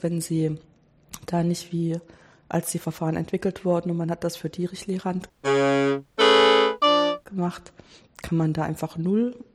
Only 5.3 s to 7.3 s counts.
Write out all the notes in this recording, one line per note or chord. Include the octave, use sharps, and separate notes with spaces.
C#3
A3 C#4 G#4 A4 B4
F3 D4 D5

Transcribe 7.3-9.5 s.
gemacht, kann man da einfach null